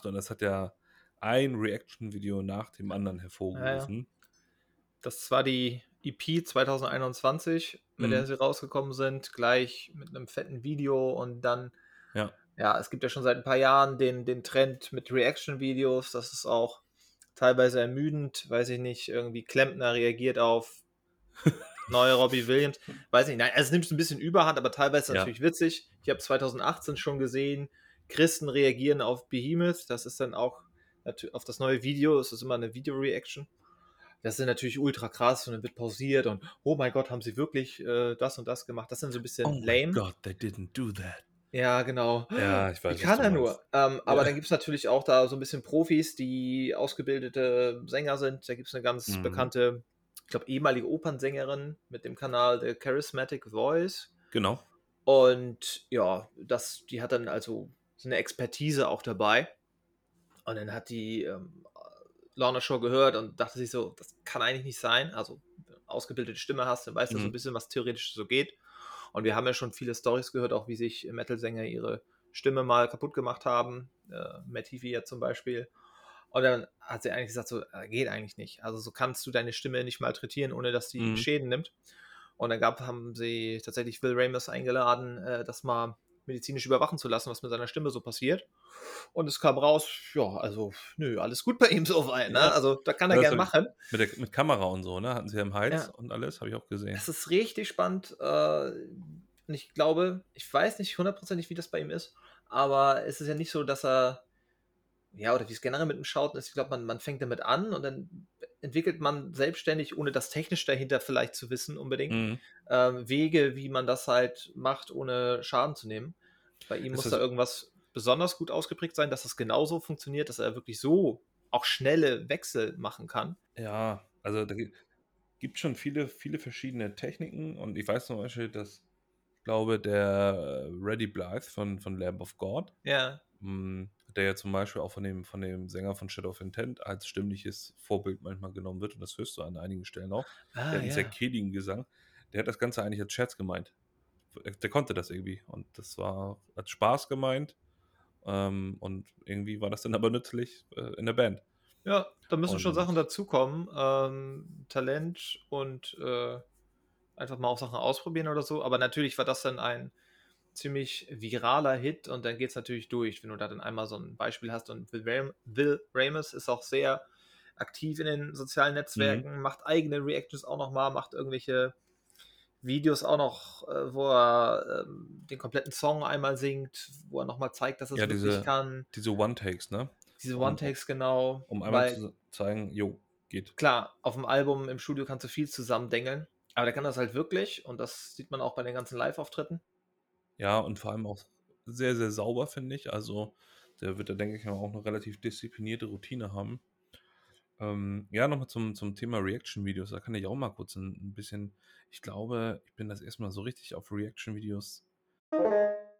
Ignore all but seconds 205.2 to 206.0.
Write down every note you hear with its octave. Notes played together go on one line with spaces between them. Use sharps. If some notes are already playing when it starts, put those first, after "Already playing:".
D#4
F3
A3
G#3